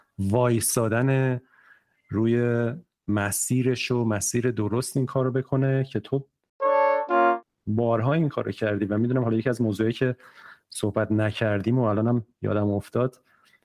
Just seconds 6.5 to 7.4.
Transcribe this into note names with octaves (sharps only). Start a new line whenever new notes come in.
D4 A4 C#5
A#3 C#4 F4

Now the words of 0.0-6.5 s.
وایستادن روی مسیرش و مسیر درست این کار رو بکنه که تو